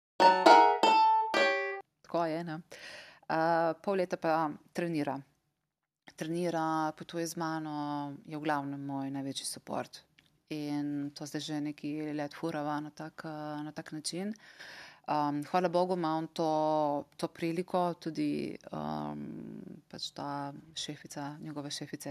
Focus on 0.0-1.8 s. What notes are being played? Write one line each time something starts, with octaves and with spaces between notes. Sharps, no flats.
F#3 A5
G#4 A#4 E5 F#5
A4
G4 C#5